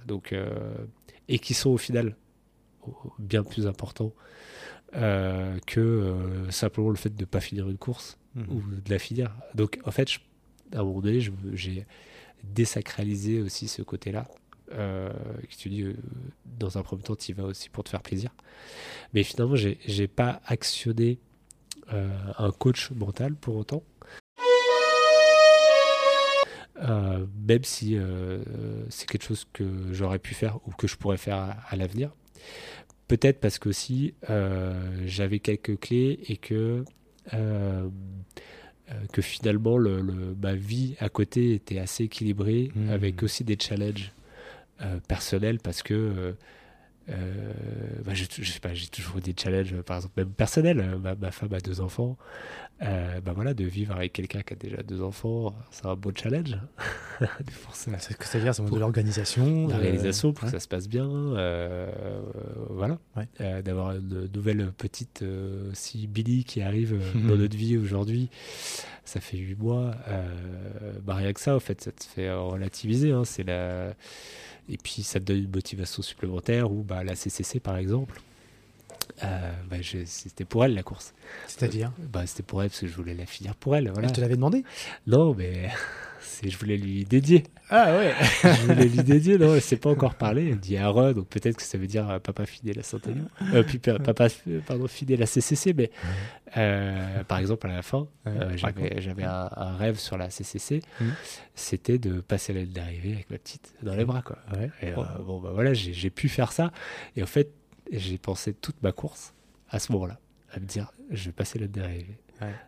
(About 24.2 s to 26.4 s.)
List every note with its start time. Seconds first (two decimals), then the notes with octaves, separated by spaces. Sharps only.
24.40 B4
24.72 D#5
25.71 C#5
26.03 C#5